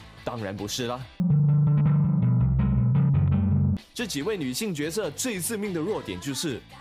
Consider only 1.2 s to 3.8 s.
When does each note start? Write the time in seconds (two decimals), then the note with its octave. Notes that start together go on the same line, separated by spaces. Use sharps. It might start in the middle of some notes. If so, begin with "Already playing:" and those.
Already playing: F3 G3
1.30 D3
1.48 D3
1.66 D3
1.77 G#3
1.85 D3 F3 G3
2.04 D3
2.22 B2
2.40 C2
2.58 C2 F#3 G#3
2.77 B2
2.95 C#3 F3 G3
3.13 F#2 D#3 F3
3.31 F#2 G3 A3
3.51 C#3